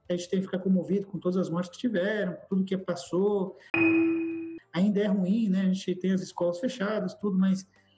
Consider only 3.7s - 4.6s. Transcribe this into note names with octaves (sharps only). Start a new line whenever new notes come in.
E4 D#7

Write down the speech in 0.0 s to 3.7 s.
a gente tem que ficar comovido com todas as mortes que tiveram, tudo que passou,